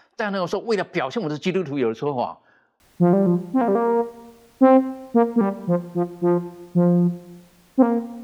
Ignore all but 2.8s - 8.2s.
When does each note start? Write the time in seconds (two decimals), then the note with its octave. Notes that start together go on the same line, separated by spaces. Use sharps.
3.00 F3
3.13 G3
3.26 F3
3.54 C4
3.61 A#3
3.68 G3
3.75 A#3
4.61 C4
5.14 A#3
5.36 A#3
5.41 G3
5.67 F3
5.95 F3
6.21 F3
6.75 F3
7.78 C4
7.82 A#3